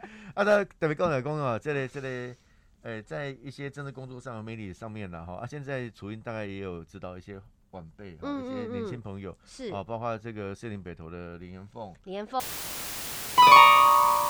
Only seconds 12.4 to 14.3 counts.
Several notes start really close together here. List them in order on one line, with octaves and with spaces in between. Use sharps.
B5 D#6 D5 C#6 A#5